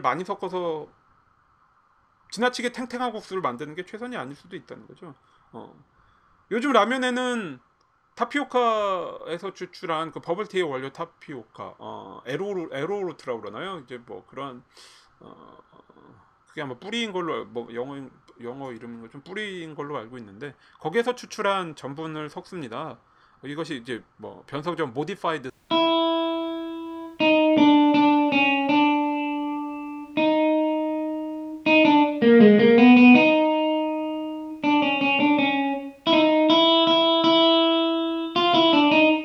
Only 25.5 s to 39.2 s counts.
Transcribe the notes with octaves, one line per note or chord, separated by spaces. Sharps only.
E4
D#4
D4
D4
C#4
D4
D#4
D#4
D4
A#3
G#3
A#3
B3
B3
D#4
D4
C#4
C#4
D4
C#4
E4
D#4
E4
E4
E4
F4
E4
D4
D#4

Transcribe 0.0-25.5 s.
많이 섞어서 지나치게 탱탱한 국수를 만드는 게 최선이 아닐 수도 있다는 거죠. 어. 요즘 라면에는 타피오카에서 추출한 그 버블티의 원료 타피오카, 어, arrow arrowroot라고 그러나요? 이제 뭐 그런 어, 그게 아마 뿌리인 걸로 뭐 영어 영어 이름은 좀 뿌리인 걸로 알고 있는데 거기에서 추출한 전분을 섞습니다. 이것이 이제 뭐 변성전 modified